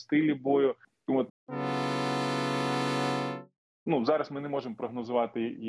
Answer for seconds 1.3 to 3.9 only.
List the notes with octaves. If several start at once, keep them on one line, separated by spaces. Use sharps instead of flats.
C#3 F#3 B3 E4 F4 A4